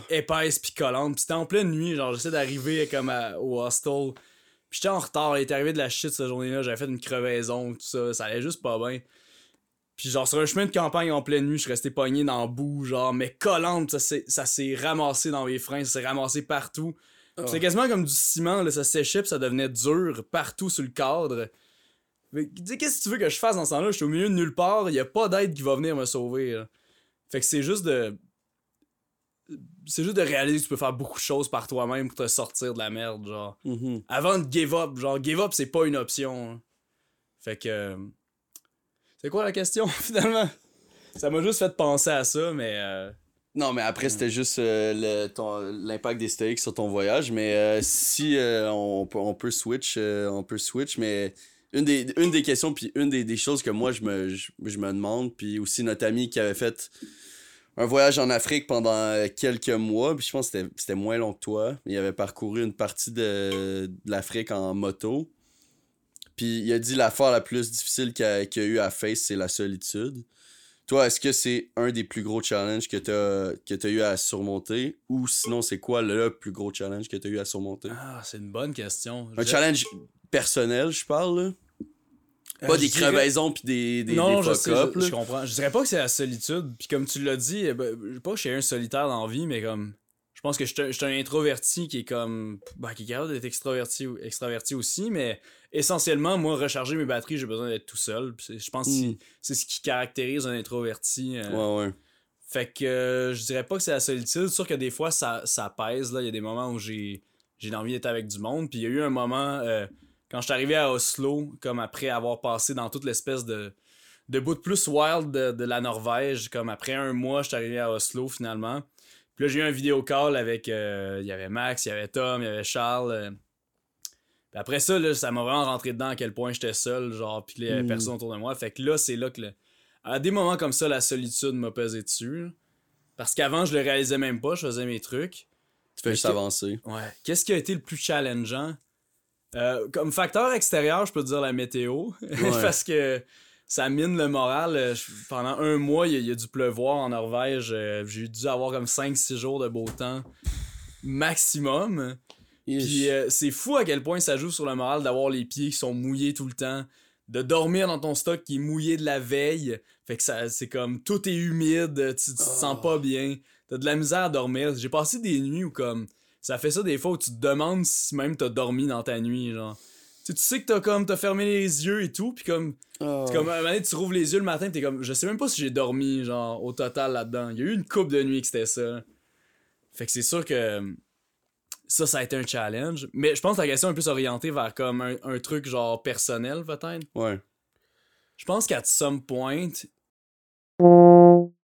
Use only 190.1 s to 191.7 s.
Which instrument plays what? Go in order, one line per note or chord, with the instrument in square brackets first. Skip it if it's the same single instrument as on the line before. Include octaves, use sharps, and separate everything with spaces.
[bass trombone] F3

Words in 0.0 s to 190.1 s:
épaisse pis collante. Pis c'était en pleine nuit, genre, j'essaie d'arriver comme à- au hostel. Pis j'étais en retard, il était arrivé de la shit cette journée-là, j'avais fait une crevaison, tout ça, ça allait juste pas bien. Puis genre, sur un chemin de campagne en pleine nuit, je suis resté pogné dans le boue, genre, mais collante, ça s'est, ça s'est ramassé dans mes freins, ça s'est ramassé partout. Oh. C'est quasiment comme du ciment, là, ça séchait ça devenait dur partout sur le cadre. Mais, qu'est-ce que tu veux que je fasse dans ce temps-là? Je suis au milieu de nulle part, y a pas d'aide qui va venir me sauver. là. Fait que c'est juste de. C'est juste de réaliser que tu peux faire beaucoup de choses par toi-même pour te sortir de la merde, genre. Mhm. Avant de give up, genre, give up, c'est pas une option. hein. Fait que. C'est quoi la question, finalement? Ça m'a juste fait penser à ça, mais. euh, Non, mais après, c'était juste euh, l'impact des stoïques sur ton voyage. Mais euh, si euh, on, peut, on peut switch, on peut switch, mais une des, une des questions, puis une des, des choses que moi, je me, je, je me demande, puis aussi notre ami qui avait fait un voyage en Afrique pendant quelques mois, puis je pense que c'était- moins long que toi. Il avait parcouru une partie de, l'Afrique en moto. Puis il a dit l'affaire la plus difficile qu'il a, qu'il a eu à face, c'est la solitude. Toi, est-ce que c'est un des plus gros challenges que t'as que t'as eu à surmonter? Ou sinon c'est quoi le plus gros challenge que t'as eu à surmonter? Ah, c'est une bonne question. Un challenge personnel, je parle là? Euh, Pas des dirais- crevaisons puis des des, non, des je sais, je, je comprends. Je dirais pas que c'est la solitude. Puis comme tu l'as dit, eh ben, je sais pas que je suis un solitaire dans la vie, mais comme. Je pense que je suis un- introverti qui est comme. Ben, qui est capable d'être extraverti, ou- extraverti aussi, mais essentiellement, moi, recharger mes batteries, j'ai besoin d'être tout seul. Je pense que Mm. c'est- c'est ce qui caractérise un introverti. euh, Ouais ouais. Fait que euh, je dirais pas que c'est la solitude. C'est sûr que des fois, ça, ça pèse. Là. Il y a des moments où j'ai j'ai envie d'être avec du monde. Puis il y a eu un moment, euh, quand je suis arrivé à Oslo, comme après avoir passé dans toute l'espèce de, de bout de plus wild de, de la Norvège, comme après un mois, je suis arrivé à Oslo finalement. Puis là, j'ai eu un vidéo call avec. euh, Il y avait Max, il y avait Tom, il y avait Charles. euh. Puis après ça, là, ça m'a vraiment rentré dedans à quel point j'étais seul, genre, puis avait Mm. personne autour de moi. Fait que là, c'est là que. le- À des moments comme ça, la solitude m'a pesé dessus. là. Parce qu'avant, je le réalisais même pas, je faisais mes trucs. Tu fais juste que- avancer. Ouais. Qu'est-ce qui a été le plus challengeant? Euh, comme facteur extérieur, je peux te dire la météo. parce que ça mine le moral. Euh, je- Pendant un mois, il y, a- il y a dû pleuvoir en Norvège. Euh, J'ai dû avoir comme 5-6 jours de beau temps maximum. Puis euh, c'est fou à quel point ça joue sur le moral d'avoir les pieds qui sont mouillés tout le temps, de dormir dans ton stock qui est mouillé de la veille. Fait que ça c'est comme tout est humide, tu, tu te sens Oh. pas bien, t'as de la misère à dormir. J'ai passé des nuits où comme ça fait ça des fois où tu te demandes si même t'as dormi dans ta nuit genre. Tu sais, que t'as comme t'as fermé les yeux et tout puis comme c'est comme à un moment donné, tu rouvres les yeux le matin, t'es comme je sais même pas si j'ai dormi genre au total là-dedans. Il y a eu une coupe de nuit que c'était ça. Fait que c'est sûr que ça, ça a été un challenge. Mais je pense que la question est plus orientée vers comme un, un truc genre personnel, peut-être. Ouais. Je pense qu'à some point,